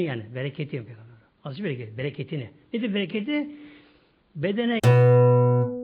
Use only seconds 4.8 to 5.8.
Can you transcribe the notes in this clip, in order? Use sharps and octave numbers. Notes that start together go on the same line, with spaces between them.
B2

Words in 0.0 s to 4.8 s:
yani. Bereketi yapıyor. Azıcık bereket, bereketini. Nedir bereketi? Bedene